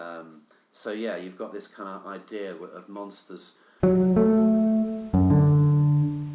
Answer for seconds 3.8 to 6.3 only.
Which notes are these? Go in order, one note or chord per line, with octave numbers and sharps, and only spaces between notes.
F#3
A3
F#2
D3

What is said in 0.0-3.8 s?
So yeah, you've got this kind of idea of monsters